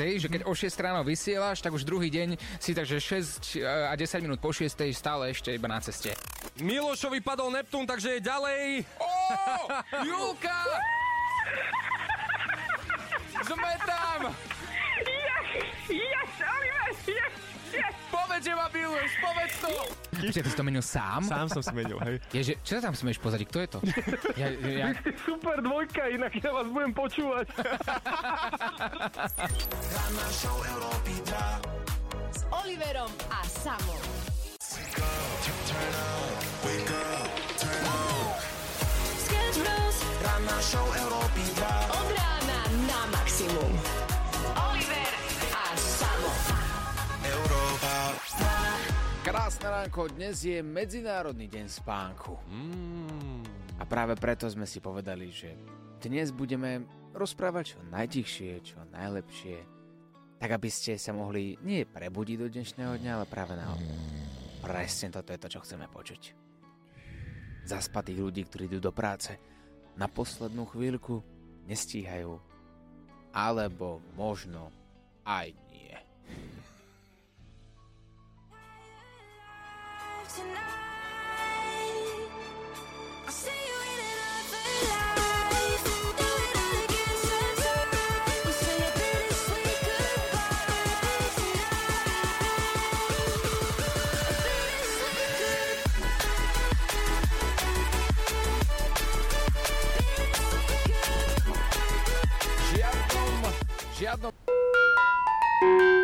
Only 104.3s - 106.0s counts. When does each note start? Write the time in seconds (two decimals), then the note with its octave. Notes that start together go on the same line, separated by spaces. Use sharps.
104.48 B4
104.74 F6
104.97 B5
105.27 A5
105.42 A#5
105.62 F#4
105.79 G6